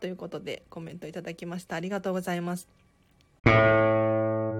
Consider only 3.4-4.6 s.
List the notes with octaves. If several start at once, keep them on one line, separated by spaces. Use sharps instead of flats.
A2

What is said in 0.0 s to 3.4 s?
ということでコメントいただきました。ありがとうございます。